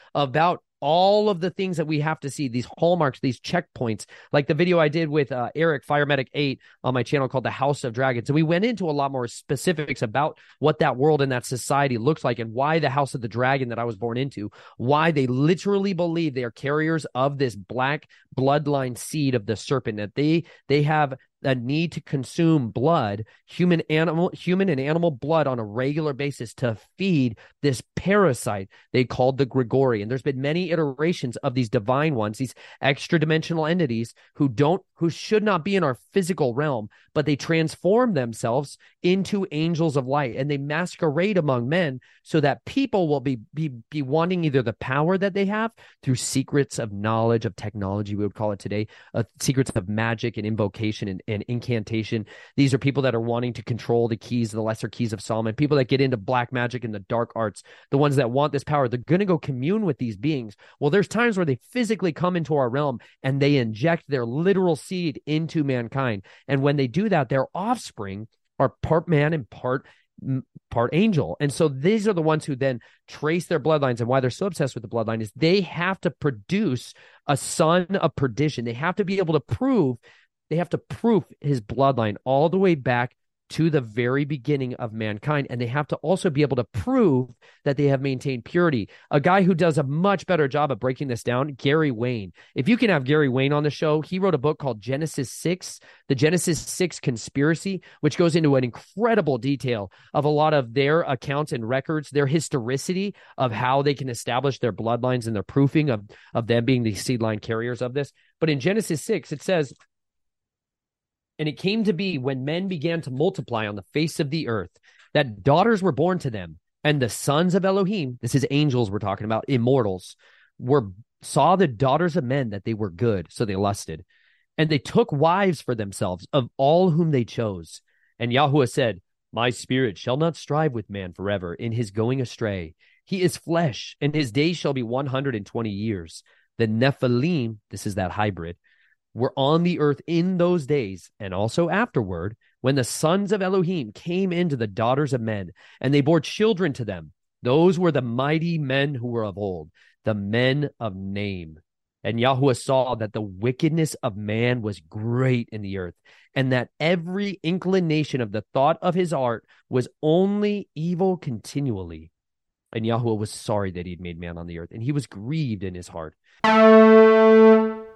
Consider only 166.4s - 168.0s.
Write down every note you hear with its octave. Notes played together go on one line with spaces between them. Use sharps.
A3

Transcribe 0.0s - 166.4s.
about all of the things that we have to see, these hallmarks, these checkpoints, like the video I did with uh, Eric Fire Medic 8 on my channel called The House of Dragons. And we went into a lot more specifics about what that world and that society looks like and why the House of the Dragon that I was born into, why they literally believe they are carriers of this black bloodline seed of the serpent, that they, they have a need to consume blood, human animal, human and animal blood on a regular basis to feed this parasite they called the Grigori. And there's been many iterations of these divine ones, these extra dimensional entities who don't, who should not be in our physical realm, but they transform themselves into angels of light and they masquerade among men so that people will be, be, be wanting either the power that they have through secrets of knowledge, of technology, we would call it today, uh, secrets of magic and invocation and and incantation. These are people that are wanting to control the keys, the lesser keys of Solomon, people that get into black magic and the dark arts, the ones that want this power. They're going to go commune with these beings. Well, there's times where they physically come into our realm and they inject their literal seed into mankind. And when they do that, their offspring are part man and part part angel. And so these are the ones who then trace their bloodlines. And why they're so obsessed with the bloodline is they have to produce a son of perdition. They have to be able to prove they have to proof his bloodline all the way back to the very beginning of mankind. And they have to also be able to prove that they have maintained purity. A guy who does a much better job of breaking this down, Gary Wayne. If you can have Gary Wayne on the show, he wrote a book called Genesis 6, the Genesis 6 conspiracy, which goes into an incredible detail of a lot of their accounts and records, their historicity of how they can establish their bloodlines and their proofing of, of them being the seed line carriers of this. But in Genesis 6, it says, and it came to be when men began to multiply on the face of the earth that daughters were born to them, and the sons of Elohim, this is angels we're talking about, immortals, were saw the daughters of men that they were good, so they lusted. And they took wives for themselves of all whom they chose. And Yahweh said, My spirit shall not strive with man forever in his going astray. He is flesh, and his days shall be 120 years. The Nephilim, this is that hybrid, were on the earth in those days and also afterward when the sons of Elohim came into the daughters of men and they bore children to them. Those were the mighty men who were of old, the men of name. And Yahweh saw that the wickedness of man was great in the earth, and that every inclination of the thought of his heart was only evil continually. And Yahweh was sorry that he had made man on the earth, and he was grieved in his heart.